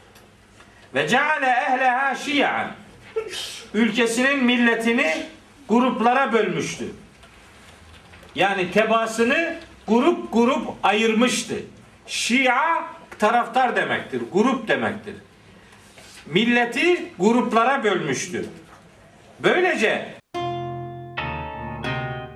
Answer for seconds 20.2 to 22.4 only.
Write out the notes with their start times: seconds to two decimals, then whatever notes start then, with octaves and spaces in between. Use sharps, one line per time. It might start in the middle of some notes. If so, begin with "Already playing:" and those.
20.34 F1 F4
21.18 D#2 C#3 C#4 D#4 A4
21.51 D2 A#2
21.84 C3 F#4 D#5 G5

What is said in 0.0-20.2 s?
Ve ceale ehleha şi'an ülkesinin milletini gruplara bölmüştü. Yani tebaasını grup grup ayırmıştı. Şia taraftar demektir, grup demektir. Milleti gruplara bölmüştü. Böylece